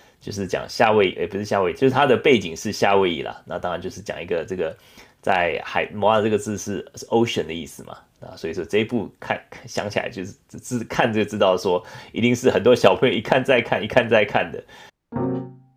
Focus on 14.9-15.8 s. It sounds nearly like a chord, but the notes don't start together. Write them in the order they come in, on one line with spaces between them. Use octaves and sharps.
A#3 C3 F#3 C4